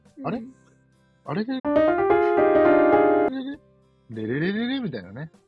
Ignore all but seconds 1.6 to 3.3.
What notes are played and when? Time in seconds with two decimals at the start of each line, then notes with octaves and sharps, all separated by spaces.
1.65 D4
1.76 D#4
1.88 F4
1.98 G4
2.10 F4 G#4
2.37 D#4 G4
2.55 D#4
2.65 D4 F4
2.92 F4 G#4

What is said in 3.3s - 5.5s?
れ？れ？れ？れ？れ？れ？れ？みたいなね。